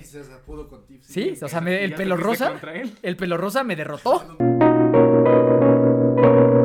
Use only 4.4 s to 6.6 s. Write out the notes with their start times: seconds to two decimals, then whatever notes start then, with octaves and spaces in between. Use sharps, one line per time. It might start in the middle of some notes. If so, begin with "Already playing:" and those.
Already playing: B2 A#3 C#4 F4
4.61 D#4 F#4
4.94 B2 A#3 C#4 A#4 C#5
5.26 B4 D#5
5.58 B2 A#3 C#4
6.17 B4
6.23 B2 A#3 C#4 A#4 C#5